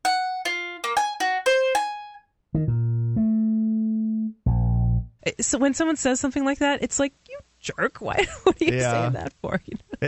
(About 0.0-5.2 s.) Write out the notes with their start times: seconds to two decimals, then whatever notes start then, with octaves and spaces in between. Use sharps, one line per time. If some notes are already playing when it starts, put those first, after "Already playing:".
0.05 F#5
0.45 F4
0.84 A#3
0.97 G#5
1.20 F#4
1.46 C5
1.75 G#5
2.55 D#3
2.68 A#2
3.16 A3
4.46 A#1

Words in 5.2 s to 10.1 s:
so when someone says something like that it's like you jerk why what are you Yeah. saying that for you know?